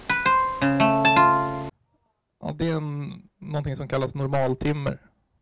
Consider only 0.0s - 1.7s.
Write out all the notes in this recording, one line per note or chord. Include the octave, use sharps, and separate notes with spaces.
B4
C5
C#3
A3
A5
F4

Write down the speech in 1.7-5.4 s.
Ja, det är en, någonting som kallas normaltimmer.